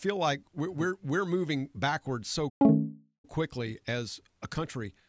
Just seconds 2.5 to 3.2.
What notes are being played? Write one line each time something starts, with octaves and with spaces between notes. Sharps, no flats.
D#3 A3 C#4